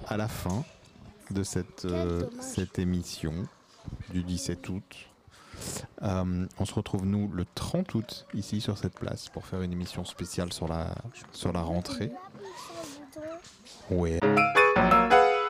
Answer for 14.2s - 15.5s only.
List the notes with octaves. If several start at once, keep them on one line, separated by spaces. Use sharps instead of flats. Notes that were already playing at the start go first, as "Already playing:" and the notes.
G#2 C#3
F5 E6 D7 D#7
G#4 B4 C#6 A6 D#7
A#1 F#3
F#3 A#3 E6
G#4 B4 F5 F#5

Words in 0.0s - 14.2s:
à la fin de cette, euh, cette émission du 17 août. Euh, on se retrouve nous le 30 août ici sur cette place pour faire une émission spéciale sur la, sur la rentrée. Oui,